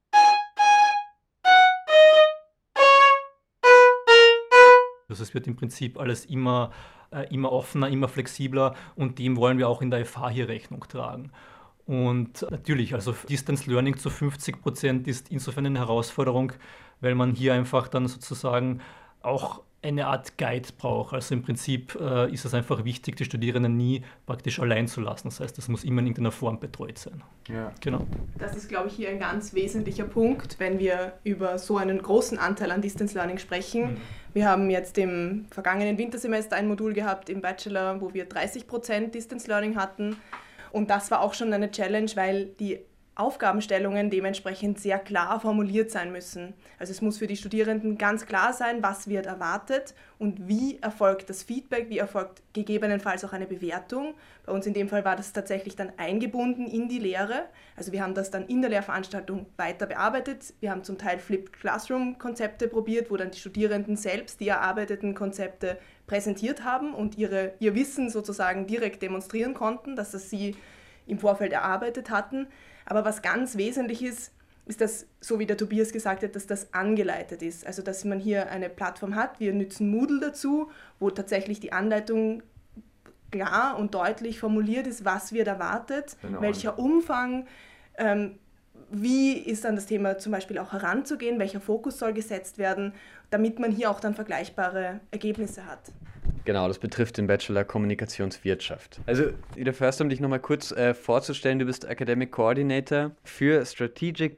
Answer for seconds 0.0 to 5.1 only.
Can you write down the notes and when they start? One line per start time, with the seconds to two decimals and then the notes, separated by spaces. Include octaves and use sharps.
0.14 G#5
0.58 G#5
1.45 F#5
1.89 D#5
2.77 C#5
3.64 B4
4.08 A#4
4.52 B4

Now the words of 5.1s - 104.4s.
Also es wird im Prinzip alles immer, äh, immer offener, immer flexibler und dem wollen wir auch in der FH hier Rechnung tragen. Und natürlich, also Distance Learning zu 50 Prozent ist insofern eine Herausforderung, weil man hier einfach dann sozusagen auch eine Art Guide braucht. Also im Prinzip äh, ist es einfach wichtig, die Studierenden nie praktisch allein zu lassen. Das heißt, das muss immer in irgendeiner Form betreut sein. Ja. Genau. Das ist, glaube ich, hier ein ganz wesentlicher Punkt, wenn wir über so einen großen Anteil an Distance Learning sprechen. Mhm. Wir haben jetzt im vergangenen Wintersemester ein Modul gehabt im Bachelor, wo wir 30 Prozent Distance Learning hatten. Und das war auch schon eine Challenge, weil die Aufgabenstellungen dementsprechend sehr klar formuliert sein müssen. Also es muss für die Studierenden ganz klar sein, was wird erwartet und wie erfolgt das Feedback, wie erfolgt gegebenenfalls auch eine Bewertung. Bei uns in dem Fall war das tatsächlich dann eingebunden in die Lehre. Also wir haben das dann in der Lehrveranstaltung weiter bearbeitet. Wir haben zum Teil Flipped Classroom Konzepte probiert, wo dann die Studierenden selbst die erarbeiteten Konzepte präsentiert haben und ihre, ihr Wissen sozusagen direkt demonstrieren konnten, dass das sie im Vorfeld erarbeitet hatten. Aber was ganz wesentlich ist, ist das, so wie der Tobias gesagt hat, dass das angeleitet ist. Also dass man hier eine Plattform hat, wir nützen Moodle dazu, wo tatsächlich die Anleitung klar und deutlich formuliert ist, was wird erwartet, genau. welcher Umfang, ähm, wie ist dann das Thema zum Beispiel auch heranzugehen, welcher Fokus soll gesetzt werden, damit man hier auch dann vergleichbare Ergebnisse hat. Genau, das betrifft den Bachelor Kommunikationswirtschaft. Also, Ida Förster, um dich nochmal kurz äh, vorzustellen, du bist Academic Coordinator für Strategic